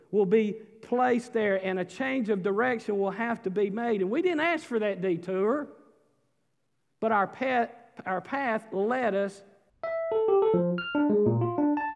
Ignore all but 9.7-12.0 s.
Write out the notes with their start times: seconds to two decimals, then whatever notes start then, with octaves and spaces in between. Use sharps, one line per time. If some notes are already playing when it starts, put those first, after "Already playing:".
9.84 E5
10.12 A4
10.28 G4
10.42 A4
10.54 F3
10.78 F6
10.95 D4
11.10 G#3
11.26 A#2
11.41 F4
11.58 D4
11.77 A5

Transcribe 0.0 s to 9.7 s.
will be placed there, and a change of direction will have to be made. And we didn't ask for that detour, but our path, our path led us